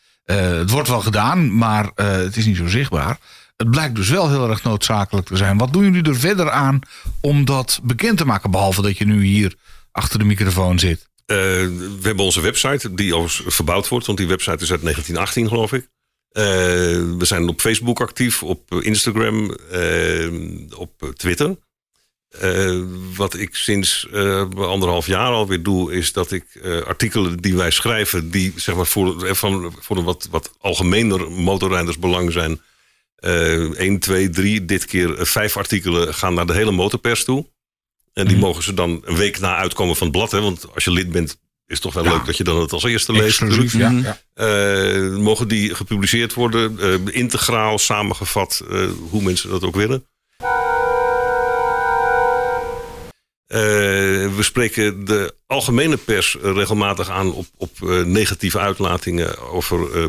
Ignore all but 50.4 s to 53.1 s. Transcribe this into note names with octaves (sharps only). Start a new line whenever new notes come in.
A#4 B4 F#5 G5